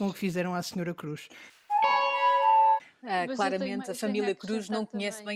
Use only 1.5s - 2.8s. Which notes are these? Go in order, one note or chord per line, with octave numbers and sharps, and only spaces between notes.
G#5
A5
C#5 B5
B5
A5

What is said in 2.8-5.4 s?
Ah, claramente tenho, a família Cruz não conhece também.